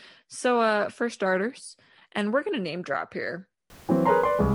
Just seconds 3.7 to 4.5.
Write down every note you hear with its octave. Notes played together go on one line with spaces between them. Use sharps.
E3 F#3 C4
G#4 A#4 B4 C#5 A#5 C6
B4 D5 C6
C2 G#3